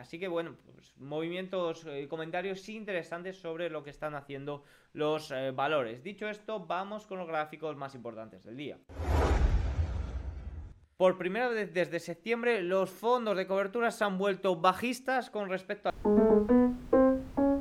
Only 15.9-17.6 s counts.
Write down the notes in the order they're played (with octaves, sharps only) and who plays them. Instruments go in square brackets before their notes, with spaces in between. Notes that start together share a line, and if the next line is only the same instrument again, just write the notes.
[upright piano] G#3
A3
G#3
B3
C4
C#4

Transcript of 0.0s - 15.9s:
Así que bueno, pues, movimientos y eh, comentarios interesantes sobre lo que están haciendo los eh, valores. Dicho esto, vamos con los gráficos más importantes del día. Por primera vez desde septiembre, los fondos de cobertura se han vuelto bajistas con respecto